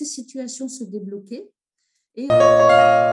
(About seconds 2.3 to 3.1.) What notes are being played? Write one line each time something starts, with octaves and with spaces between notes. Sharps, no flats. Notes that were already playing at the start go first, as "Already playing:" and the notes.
Already playing: A#2 D#5
C#5
C#5
F5
D#5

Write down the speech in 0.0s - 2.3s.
situations se débloquer. Et